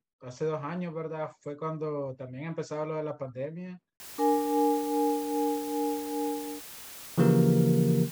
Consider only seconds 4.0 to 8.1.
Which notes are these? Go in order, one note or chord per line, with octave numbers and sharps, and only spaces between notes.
D4 A#4 G#5
C#3 E3 F3 A#3 G4 A#4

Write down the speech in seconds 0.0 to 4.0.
hace dos años, ¿verdad? Fue cuando también empezaba lo de la pandemia,